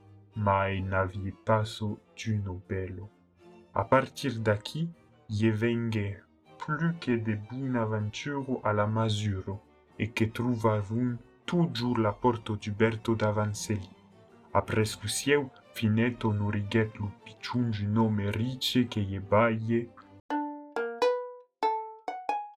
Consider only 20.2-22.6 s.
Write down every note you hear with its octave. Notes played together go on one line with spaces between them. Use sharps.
D4
A#3
B4
A4
F#5
G#5